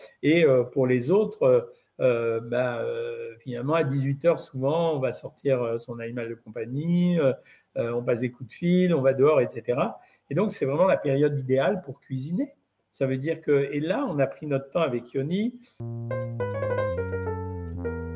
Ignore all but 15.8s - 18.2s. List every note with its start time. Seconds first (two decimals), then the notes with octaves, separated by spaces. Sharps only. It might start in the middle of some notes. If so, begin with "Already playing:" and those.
Already playing: A#2
16.11 C5
16.40 G#2 B4
16.54 C#5
16.62 C5
16.70 B4
16.78 C5
16.90 F2
16.97 F#2 A#4
17.12 A#4
17.26 A4
17.56 F2
17.65 E2
17.75 F2
17.85 E2 A#4